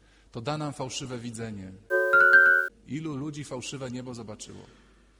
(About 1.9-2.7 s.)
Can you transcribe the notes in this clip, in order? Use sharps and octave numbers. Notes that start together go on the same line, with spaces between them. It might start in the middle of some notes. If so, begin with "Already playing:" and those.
Already playing: F#4 A4 C#5 G6
F6
F#6
G6
F#6